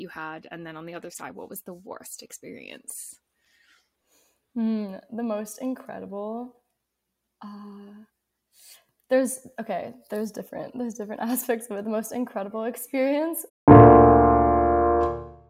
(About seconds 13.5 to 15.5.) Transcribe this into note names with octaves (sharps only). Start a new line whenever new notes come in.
D2 A#2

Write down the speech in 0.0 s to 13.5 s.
you had, and then on the other side, what was the worst experience? Mm, the most incredible. Uh, there's okay. There's different. There's different aspects of it. The most incredible experience,